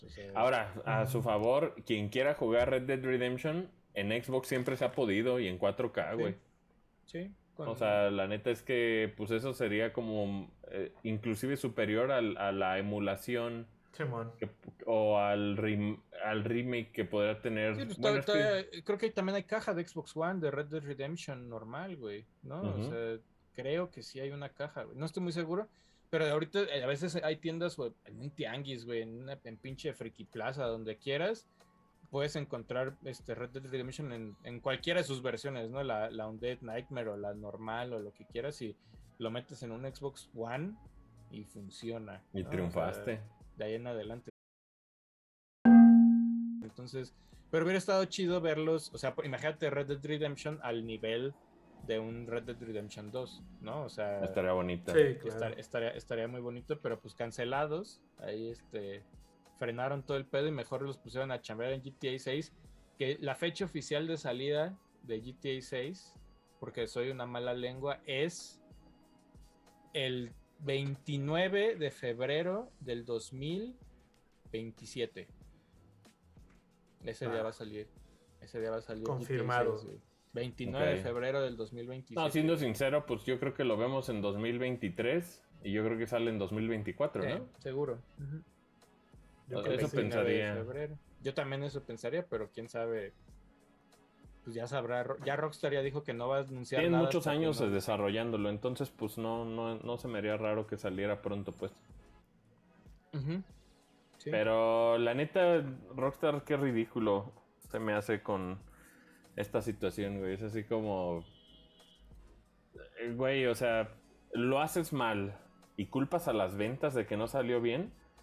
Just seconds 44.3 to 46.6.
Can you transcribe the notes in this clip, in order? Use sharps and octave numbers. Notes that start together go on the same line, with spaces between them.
A#3